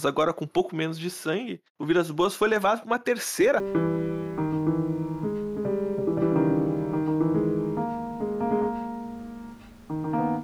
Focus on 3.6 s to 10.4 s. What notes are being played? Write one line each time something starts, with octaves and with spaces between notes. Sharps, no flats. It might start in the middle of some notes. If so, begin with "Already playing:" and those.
Already playing: G3
E3
D#3
D#3
E3
G#3
G#3
G3
G3
E3
G3
E3
C#3
D#3
C#3
D#3
D#3
E3
G#3
A#3
G#3
A#3
G#3
A#3
D#3
D#3
A#3
B3